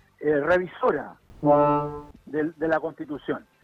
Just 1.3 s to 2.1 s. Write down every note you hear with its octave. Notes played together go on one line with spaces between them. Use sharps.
D3